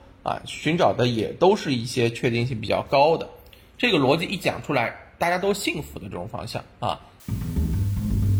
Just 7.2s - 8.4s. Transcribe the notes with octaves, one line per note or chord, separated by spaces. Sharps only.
A1
E2
D#2
G2
G#2
G#1
G1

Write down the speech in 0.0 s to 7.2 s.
啊，寻找的也都是一些确定性比较高的。这个逻辑一讲出来，大家都信服的这种方向啊，